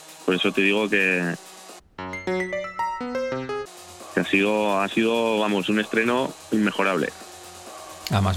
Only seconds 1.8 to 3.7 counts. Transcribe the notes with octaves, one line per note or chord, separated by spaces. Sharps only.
F#2
C7
F#3
B6
D5
E6
A#5
B3
C5
C3
G#4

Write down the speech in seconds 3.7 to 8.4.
que ha sido, ha sido, vamos, un estreno inmejorable. Además,